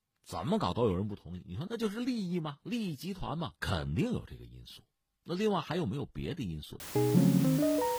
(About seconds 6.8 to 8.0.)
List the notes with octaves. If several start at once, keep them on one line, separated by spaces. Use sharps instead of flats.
B2 D#4 G#4
C#3 F3 F#3 A3 C4 C#4
D#3 C4
D4 D#5
B4 A#5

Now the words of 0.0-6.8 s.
怎么搞都有人不同意？你说那就是利益吗？利益集团吗？肯定有这个因素。那另外还有没有别的因素？